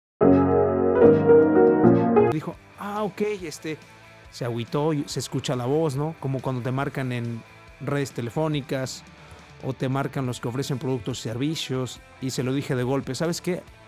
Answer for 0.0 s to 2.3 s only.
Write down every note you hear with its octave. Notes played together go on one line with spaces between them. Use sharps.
F#2 C#3 F#3 A#3 C#4 G#4
B4
G#2 D#3 A#3 C#4 A#4
A#4
F#4
A#2 F3 A#3 C#4
G#4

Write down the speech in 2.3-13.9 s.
dijo, ah, ok, este, se agüitó, se escucha la voz, ¿no? Como cuando te marcan en redes telefónicas o te marcan los que ofrecen productos y servicios. Y se lo dije de golpe, ¿sabes qué?